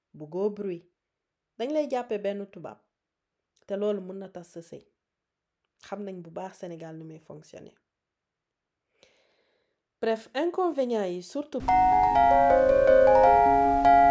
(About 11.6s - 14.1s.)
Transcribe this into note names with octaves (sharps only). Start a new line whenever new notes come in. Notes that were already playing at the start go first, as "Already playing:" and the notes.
Already playing: C4
D#4 F#5 A#5
G#4 G#5
A#5
C4 F5 G#5
C4 C#5
D#4 C5 D#5
G#4 C#5
C4 C5 D#5
G#4 G#5
A#5
G#4 F5 G#5
C#4
C#4
G#4 F5 G#5